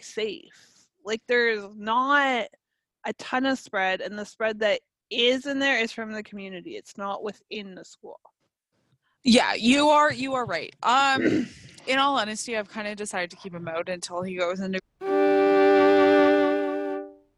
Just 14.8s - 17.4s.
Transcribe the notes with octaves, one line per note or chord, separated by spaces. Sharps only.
D4 G4